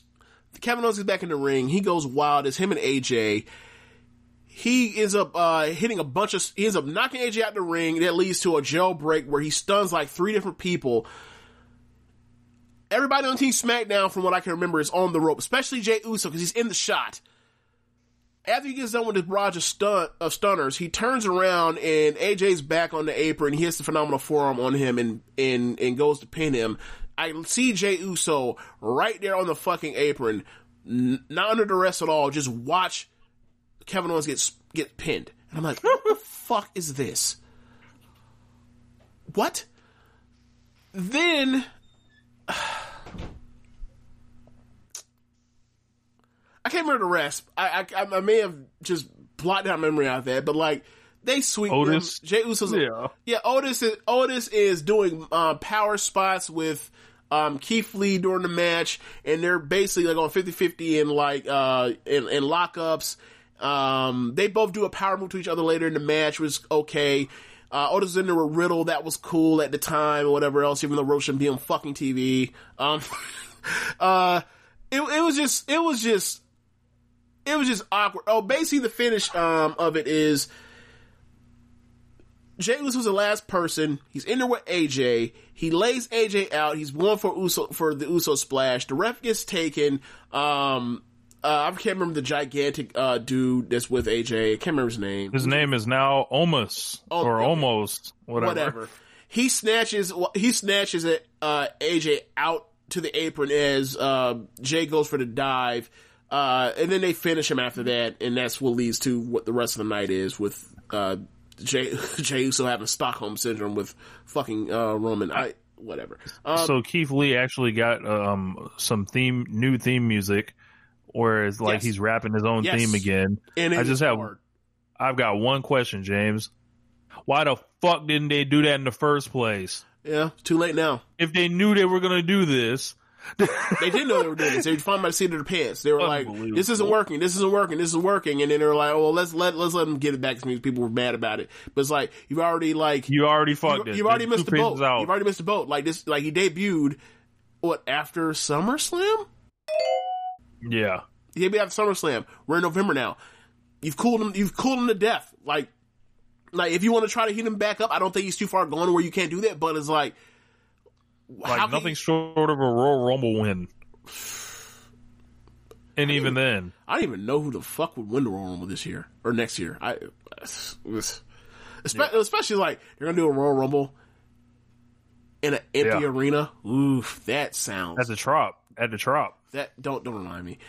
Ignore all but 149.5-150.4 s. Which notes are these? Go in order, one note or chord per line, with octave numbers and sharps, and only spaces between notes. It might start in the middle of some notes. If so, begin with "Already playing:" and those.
D#5
E5
C5
F#5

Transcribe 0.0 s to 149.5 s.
Kevin Owens is back in the ring. He goes wild. It's him and AJ. He ends up uh, hitting a bunch of. He ends up knocking AJ out the ring. That leads to a jailbreak where he stuns like three different people. Everybody on Team SmackDown, from what I can remember, is on the rope, especially Jey Uso because he's in the shot after he gets done with his barrage of, stun, of stunners, he turns around and AJ's back on the apron. He hits the phenomenal forearm on him and, and, and goes to pin him. I see Jey Uso right there on the fucking apron, n- not under duress at all. Just watch Kevin Owens get, get pinned. And I'm like, what the fuck is this? What? then I can't remember the rest. I I, I may have just blotted out memory out of that, but like they sweep Otis? them. Jey Uso's Yeah. yeah. Otis is Otis is doing um, power spots with um, Keith Lee during the match, and they're basically like on 50-50 in like uh in, in lockups. Um, they both do a power move to each other later in the match, which was okay. Uh, Otis in there Riddle, that was cool at the time, or whatever else, even though Roach shouldn't be on fucking TV. Um, uh, it, it was just, it was just, it was just awkward. Oh, basically the finish, um, of it is, Jey Uso was the last person. He's in there with AJ. He lays AJ out. He's going for Uso, for the Uso splash. The ref gets taken. Um, uh, I can't remember the gigantic, uh, dude that's with AJ. I can't remember his name. His name is now Omos Oh, or okay. almost whatever. whatever. He snatches he snatches it uh AJ out to the apron as uh Jey goes for the dive. Uh and then they finish him after that and that's what leads to what the rest of the night is with uh Jey Jey Uso having Stockholm syndrome with fucking uh Roman. I whatever. Um so Keith Lee actually got um some theme new theme music, whereas like Yes. he's rapping his own Yes. theme again. and I just have hard. I've got one question, James. Why the fuck didn't they do that in the first place? Yeah, it's too late now. If they knew they were gonna do this, They didn't know they were doing this. They were finding by the seat of their pants. They were like, "This isn't working. This isn't working. This isn't working." And then they were like, "Oh, well, let's let let's let them get it back to me." People were mad about it, but it's like you've already like you already fucked you, it. You've already There's missed the boat. out. You've already missed the boat. Like this, like he debuted what after SummerSlam?